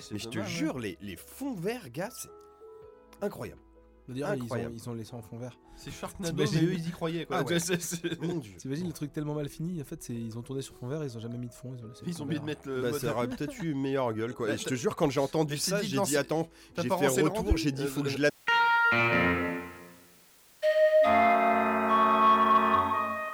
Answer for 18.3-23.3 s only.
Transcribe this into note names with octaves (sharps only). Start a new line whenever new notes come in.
A#4
A#2
F2
D#5
F#2 A3 F5 D#6
C#6
D#5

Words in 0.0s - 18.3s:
Mais je te jure, les, les fonds verts, gars, c'est incroyable. D'ailleurs, ils ont, ils ont laissé en fond vert. C'est Sharknado, mais T'imagines eux ils y croyaient quoi. Ah ouais. C'est- c'est- Mon dieu. T'imagines le truc tellement mal fini En fait, c'est ils ont tourné sur fond vert, ils ont jamais mis de fond, ils ont laissé. le Ils fond ont oublié vert. de mettre le. Bah, mode- ça aurait peut-être eu une meilleure gueule quoi. Bah, Et je te jure, quand j'ai entendu Mais c'est ça, dit j'ai dit ces- attends, T'as j'ai pas fait le retour, rendu j'ai dit Euh, faut que je la